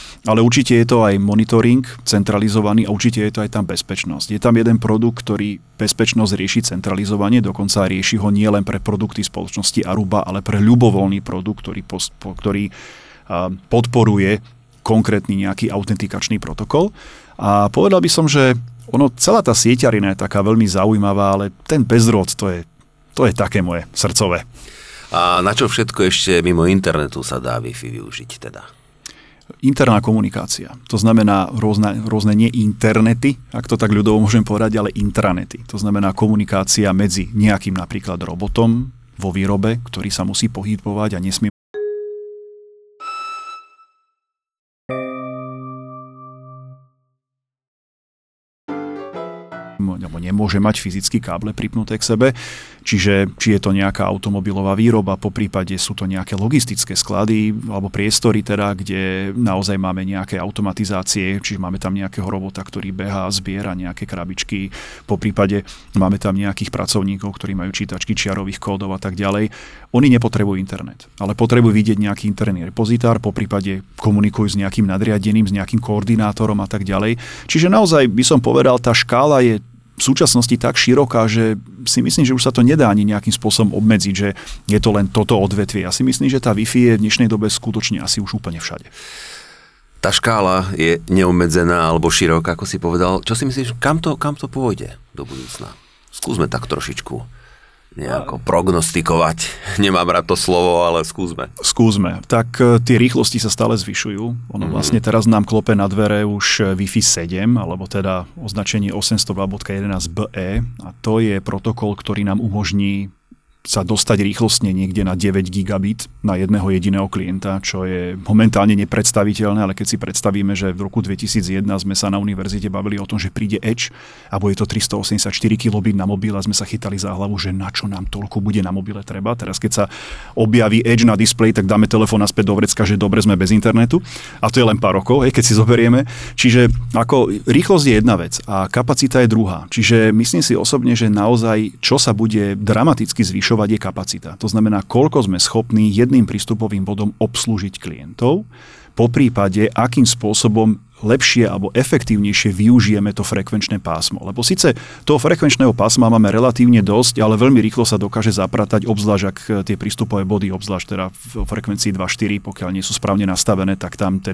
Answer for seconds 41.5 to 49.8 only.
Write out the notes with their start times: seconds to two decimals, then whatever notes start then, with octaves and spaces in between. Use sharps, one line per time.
41.74 G#4
43.02 E6
44.89 C3 D#5 D6
48.68 G2 D3 B3 G4 A4 F5
48.96 G4 C#5
49.13 F3 G#4 B4 E5
49.52 A#1 E5 F#6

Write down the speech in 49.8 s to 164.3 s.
alebo nemôže mať fyzicky káble pripnuté k sebe. Čiže či je to nejaká automobilová výroba, po prípade sú to nejaké logistické sklady alebo priestory teda, kde naozaj máme nejaké automatizácie, čiže máme tam nejakého robota, ktorý beha, zbiera nejaké krabičky, po prípade máme tam nejakých pracovníkov, ktorí majú čítačky čiarových kódov a tak ďalej. Oni nepotrebujú internet, ale potrebujú vidieť nejaký interný repozitár, po prípade komunikujú s nejakým nadriadeným, s nejakým koordinátorom a tak ďalej. Čiže naozaj by som povedal, tá škála je v súčasnosti tak široká, že si myslím, že už sa to nedá ani nejakým spôsobom obmedziť, že je to len toto odvetvie. Ja si myslím, že tá Wi-Fi je v dnešnej dobe skutočne asi už úplne všade. Tá škála je neobmedzená alebo široká, ako si povedal. Čo si myslíš, kam to, kam to pôjde do budúcna? Skúsme tak trošičku nejako prognostikovať. Nemám rád to slovo, ale skúsme. Skúsme. Tak e, tie rýchlosti sa stále zvyšujú. Ono mm-hmm. vlastne teraz nám klope na dvere už e, Wi-Fi 7, alebo teda označenie 802.11be a to je protokol, ktorý nám umožní sa dostať rýchlostne niekde na 9 gigabit na jedného jediného klienta, čo je momentálne nepredstaviteľné, ale keď si predstavíme, že v roku 2001 sme sa na univerzite bavili o tom, že príde Edge a bude to 384 kilobit na mobil a sme sa chytali za hlavu, že na čo nám toľko bude na mobile treba. Teraz keď sa objaví Edge na display, tak dáme telefón naspäť do vrecka, že dobre sme bez internetu a to je len pár rokov, hej, keď si zoberieme. Čiže ako rýchlosť je jedna vec a kapacita je druhá. Čiže myslím si osobne, že naozaj čo sa bude dramaticky zvyšovať zvyšovať je kapacita. To znamená, koľko sme schopní jedným prístupovým bodom obslúžiť klientov, po prípade, akým spôsobom lepšie alebo efektívnejšie využijeme to frekvenčné pásmo. Lebo síce toho frekvenčného pásma máme relatívne dosť, ale veľmi rýchlo sa dokáže zapratať, obzvlášť ak tie prístupové body, obzvlášť teda v frekvencii 2.4, pokiaľ nie sú správne nastavené, tak tam ten